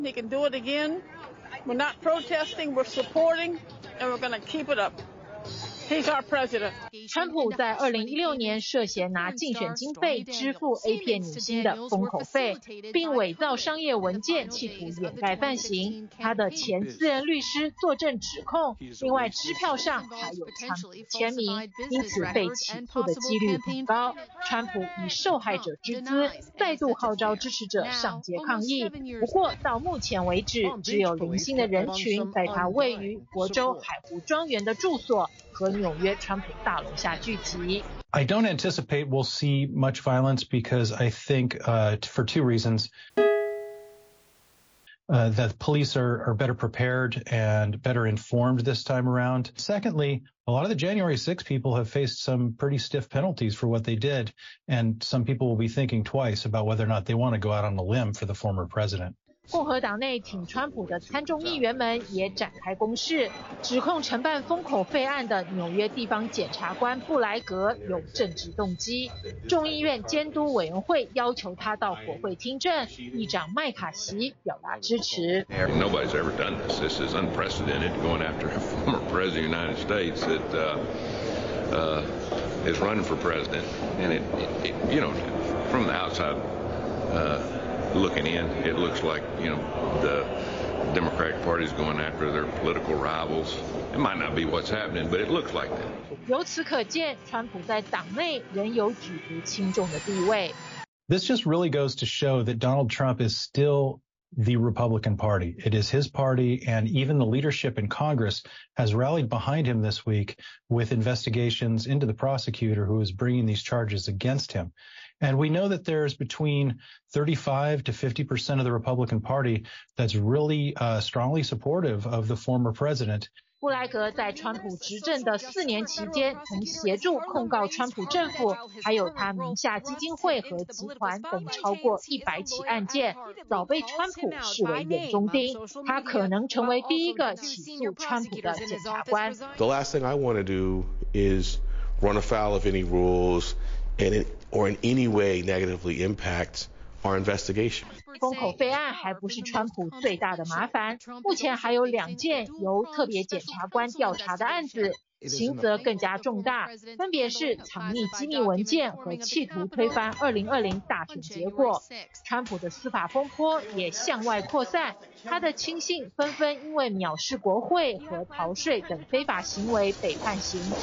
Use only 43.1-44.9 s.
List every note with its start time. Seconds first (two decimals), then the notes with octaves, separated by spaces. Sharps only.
43.17 G#4 E5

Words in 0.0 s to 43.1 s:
He can do it again. We're not protesting. We're supporting, and we're going to keep it up. He's our president. 川普在二零一六年涉嫌拿竞选经费支付 A 片女星的封口费，并伪造商业文件，企图掩盖犯行。他的前私人律师作证指控，另外支票上还有川普签名，因此被起诉的几率很高。川普以受害者之姿，再度号召支持者上街抗议。不过到目前为止，只有零星的人群在他位于佛州海湖庄园的住所和 纽约川普大楼下聚集。I don't anticipate we'll see much violence because I think, uh, for two reasons.